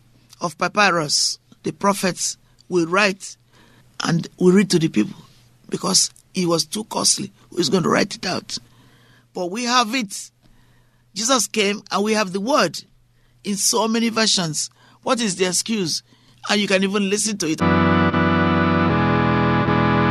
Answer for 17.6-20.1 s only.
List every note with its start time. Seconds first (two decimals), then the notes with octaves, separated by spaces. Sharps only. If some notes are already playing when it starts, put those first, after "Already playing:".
Already playing: F#2 E3 B3 D4
18.13 F#2 E3 B3 D4
18.89 E2 B2 G#3 D4
19.65 E2 B2 G#3 D4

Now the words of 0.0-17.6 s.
of papyrus. The prophets will write and will read to the people because it was too costly. Who's going to write it out? But we have it. Jesus came and we have the word in so many versions. What is the excuse? And you can even listen to it.